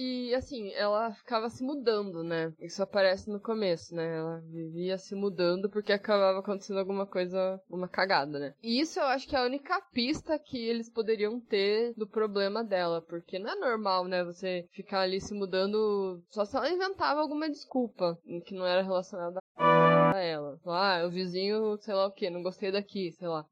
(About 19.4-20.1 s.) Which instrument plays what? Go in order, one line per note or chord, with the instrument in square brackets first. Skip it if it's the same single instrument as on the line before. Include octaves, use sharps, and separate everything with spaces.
[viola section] E3 B3 D4 B4 D5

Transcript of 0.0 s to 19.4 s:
E assim, ela ficava se mudando, né? Isso aparece no começo, né? Ela vivia se mudando porque acabava acontecendo alguma coisa, uma cagada, né? E isso eu acho que é a única pista que eles poderiam ter do problema dela, porque não é normal, né? Você ficar ali se mudando só se ela inventava alguma desculpa que não era relacionada